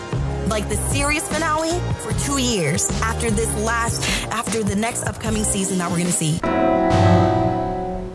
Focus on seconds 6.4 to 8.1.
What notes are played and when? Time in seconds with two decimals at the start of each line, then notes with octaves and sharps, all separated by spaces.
6.44 F#3 C4 E4
6.90 G2 A#2 F3